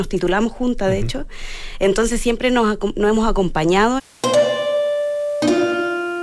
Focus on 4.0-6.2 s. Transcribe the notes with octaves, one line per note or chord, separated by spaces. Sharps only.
C5
D5
D#4
F4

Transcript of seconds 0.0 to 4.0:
nos titulamos juntas, de hecho. Entonces siempre nos, nos hemos acompañado